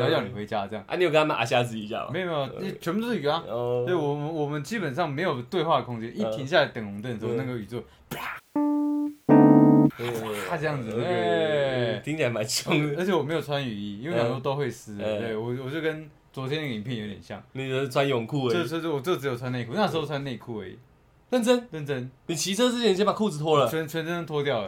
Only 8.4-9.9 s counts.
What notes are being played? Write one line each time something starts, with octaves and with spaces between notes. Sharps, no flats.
D4
D3 A3 B3 C4 D4 D#4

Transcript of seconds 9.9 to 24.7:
啪这样子哎听起来蛮凶的。而且我没有穿雨衣，因为想说都会湿对我我就跟昨天那个影片有点像，你就是穿泳裤而已。就就就我就只有穿内裤，那时候穿内裤而已，认真，认真，你骑车之前先把裤子脱了，全全身脱掉了。